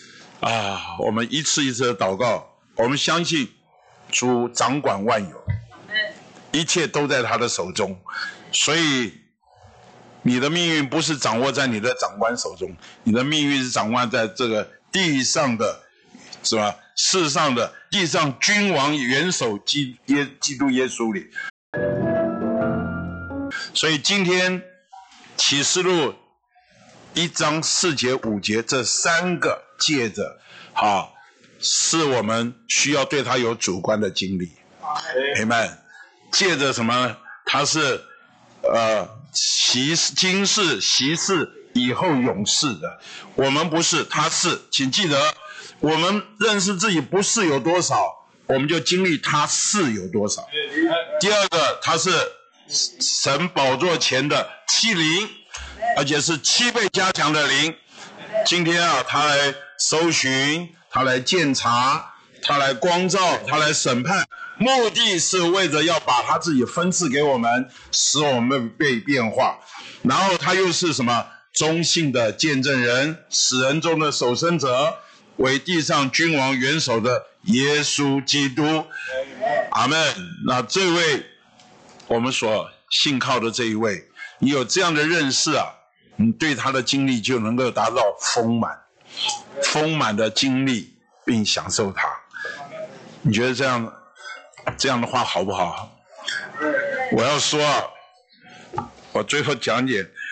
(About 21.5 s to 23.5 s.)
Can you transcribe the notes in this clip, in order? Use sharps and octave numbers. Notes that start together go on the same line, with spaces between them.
F#1 A#2 F#3 B4 D5 G#6
G3 A#3 D#4 E4 E5
E6
A3 A#3 E4 C5 E5
F1 D6 F6
C#4